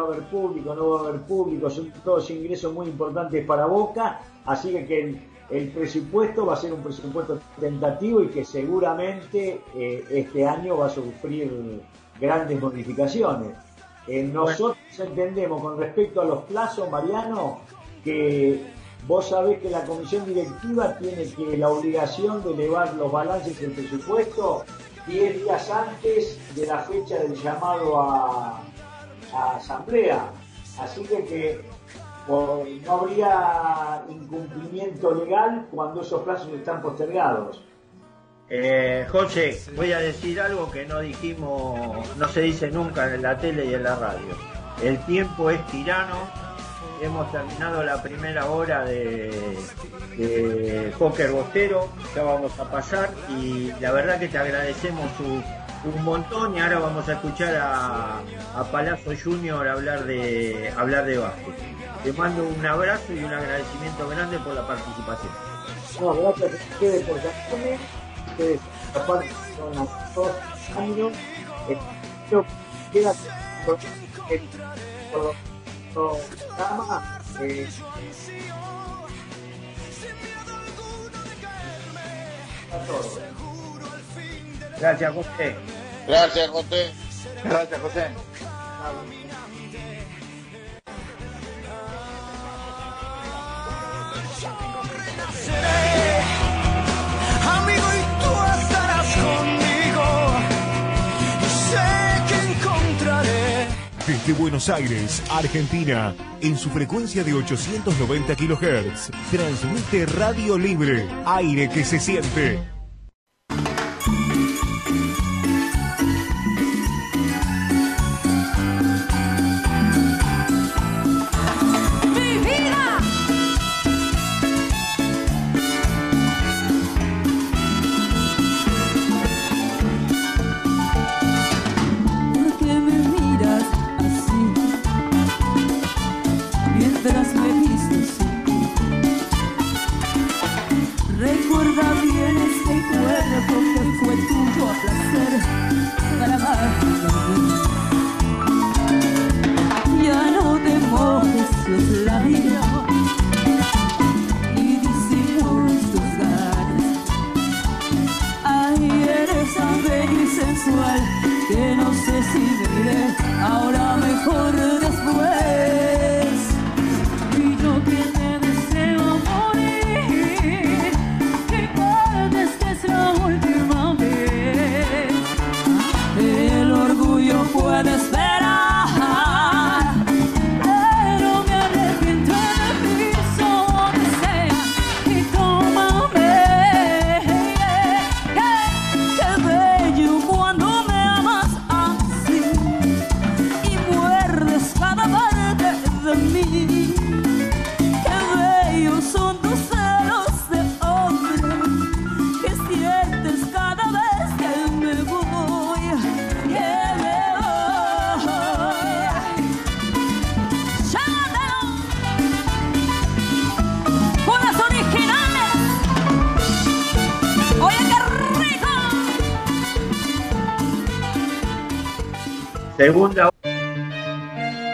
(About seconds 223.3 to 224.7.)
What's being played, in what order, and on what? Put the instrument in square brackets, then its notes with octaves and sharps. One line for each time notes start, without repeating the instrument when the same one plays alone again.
[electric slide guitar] D3 [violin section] D5
[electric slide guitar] D3
D3
[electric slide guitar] D3 [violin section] D#5
[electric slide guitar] D3
D3
[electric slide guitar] A#3 [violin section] F5
[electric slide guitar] A#3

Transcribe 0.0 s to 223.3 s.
haber público, no va a haber público, son todos ingresos muy importantes para Boca, así que, que el, el presupuesto va a ser un presupuesto tentativo y que seguramente eh, este año va a sufrir grandes modificaciones. Eh, nosotros entendemos con respecto a los plazos, Mariano, que vos sabés que la comisión directiva tiene que la obligación de elevar los balances del presupuesto 10 días antes de la fecha del llamado a, asamblea. Así que, que no habría incumplimiento legal cuando esos plazos están postergados. Eh, José, voy a decir algo que no dijimos, no se dice nunca en la tele y en la radio. El tiempo es tirano. Hemos terminado la primera hora de, de Póker Bostero. Ya vamos a pasar y la verdad que te agradecemos un, montón y ahora vamos a escuchar a, a Palazzo Junior hablar de hablar de básquet. Te mando un abrazo y un agradecimiento grande por la participación. No, gracias ustedes por llamarme. Ustedes, aparte, son los años nuestro programa. Eh, eh. Gracias, José. Gracias, José. Gracias, José. Desde Buenos Aires, Argentina, en su frecuencia de 890 kHz, transmite Radio Libre, aire que se siente. Que no sé si me iré ahora mejor después. Y yo que te deseo morir, que partes que es la última vez. El orgullo puede Segunda